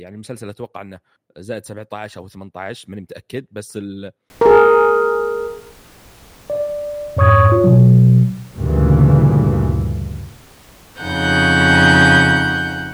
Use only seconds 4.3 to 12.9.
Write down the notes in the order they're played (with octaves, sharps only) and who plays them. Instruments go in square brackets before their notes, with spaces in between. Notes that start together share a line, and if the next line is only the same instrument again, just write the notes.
[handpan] G#4 A#4
[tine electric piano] D5
F2 G#2 C#5 C#6 D#6 G#6
F4 C#5
B2 F#3
[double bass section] D2 G2 A#2 C#3 E3
[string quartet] F2 C#3 D#4 F#5 G6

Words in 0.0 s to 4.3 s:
يعني المسلسل أتوقع إنه زائد 17 أو 18 ماني متأكد بس ال-